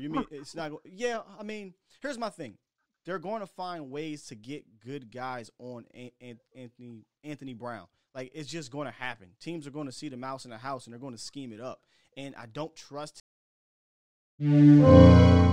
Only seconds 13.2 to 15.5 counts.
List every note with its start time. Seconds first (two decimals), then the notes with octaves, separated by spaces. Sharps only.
14.39 D3 D4
14.81 F2 A#2 C4 B4 B5 C#6